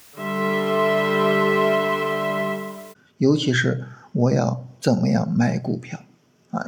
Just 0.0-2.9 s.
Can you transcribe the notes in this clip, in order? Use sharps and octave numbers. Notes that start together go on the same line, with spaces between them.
D3 G3 E5 C6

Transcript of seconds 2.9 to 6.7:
尤其是我要怎么样买股票啊？